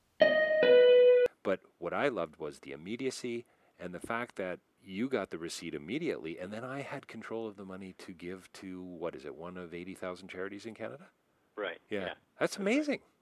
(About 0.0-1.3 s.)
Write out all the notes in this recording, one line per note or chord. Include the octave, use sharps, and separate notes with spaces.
D#5
B4